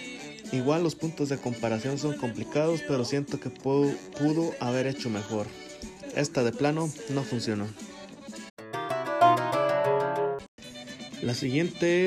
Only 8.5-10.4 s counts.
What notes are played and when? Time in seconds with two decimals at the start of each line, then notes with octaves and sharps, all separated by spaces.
8.58 A2
8.73 D#3 F4 G4
8.89 C3 E4 F#4
9.05 F#3 D4 E4
9.21 B2 D#4 F4
9.37 E3 D#4 F4
9.52 C#3 D4 E4
9.69 F#3
9.84 C#3
10.00 F3
10.16 C#3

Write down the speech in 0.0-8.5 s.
Igual los puntos de comparación son complicados, pero siento que pudo, pudo haber hecho mejor. Esta de plano no funcionó.